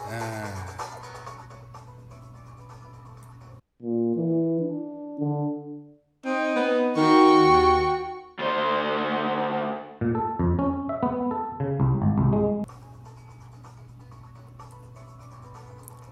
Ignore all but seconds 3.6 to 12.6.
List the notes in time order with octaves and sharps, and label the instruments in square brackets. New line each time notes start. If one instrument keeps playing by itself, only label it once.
[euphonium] A#2
E3
D4
D3
[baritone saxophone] C4 [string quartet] D#4
[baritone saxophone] B3
[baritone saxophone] D#3 [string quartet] F#4 G5 C#6
[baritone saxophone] D#2
[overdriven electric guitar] D2 C5
[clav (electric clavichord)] A#2
A4
F2
C#4
E5
B3
A4
C#3
C2
G#1
C2
G#3